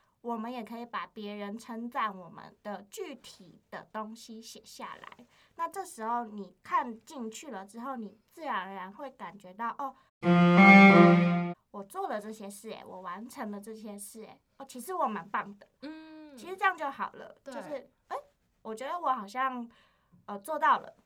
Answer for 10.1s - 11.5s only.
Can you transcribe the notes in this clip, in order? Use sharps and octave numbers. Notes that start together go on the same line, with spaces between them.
F3
G3
F3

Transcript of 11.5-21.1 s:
我做了这些事，哎，我完成了这些事，哎，哦，其实我蛮棒的。嗯，其实这样就好了。就是，哎，我觉得我好像呃做到了。